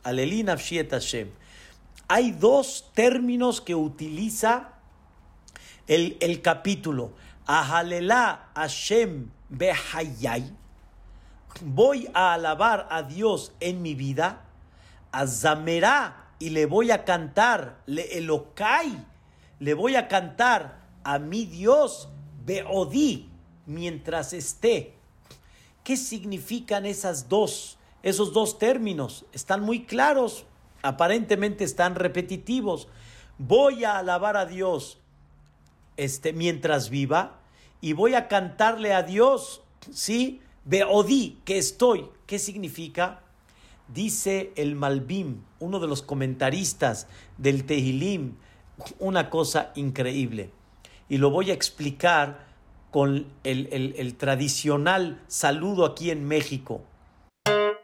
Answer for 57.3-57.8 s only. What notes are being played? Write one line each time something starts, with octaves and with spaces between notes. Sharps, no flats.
G#3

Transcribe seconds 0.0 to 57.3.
Et Hashem. Hay dos términos que utiliza el, capítulo. Ahalela Hashem behayay voy a alabar a Dios en mi vida, a Zamerá y le voy a cantar, le elokai, le voy a cantar a mi Dios, Beodí, mientras esté. ¿Qué significan esas dos, esos dos términos? Están muy claros, aparentemente están repetitivos. Voy a alabar a Dios este, mientras viva y voy a cantarle a Dios, ¿sí? Beodí, que estoy. ¿Qué significa? Dice el Malbim, uno de los comentaristas del Tehilim, una cosa increíble. Y lo voy a explicar con el, el tradicional saludo aquí en México.